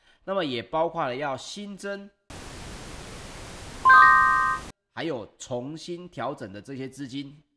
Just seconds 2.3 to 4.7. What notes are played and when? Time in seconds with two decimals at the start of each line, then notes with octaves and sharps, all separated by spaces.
3.85 C6
3.89 G6
3.94 D#6
3.98 D6
4.02 A#6